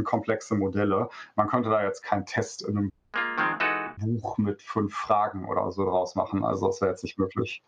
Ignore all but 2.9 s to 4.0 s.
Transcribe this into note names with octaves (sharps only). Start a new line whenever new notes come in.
G#3 A#3 F4
D#3 F3 G#3 C4
E3 G#3 D#4 F#4 A4 B4